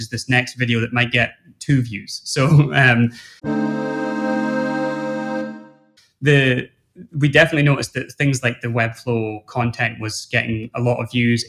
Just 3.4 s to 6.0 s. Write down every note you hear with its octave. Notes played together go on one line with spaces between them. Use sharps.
D3 A3 C4 D4 D#4 C5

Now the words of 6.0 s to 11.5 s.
the, we definitely noticed that things like the Webflow content was getting a lot of views.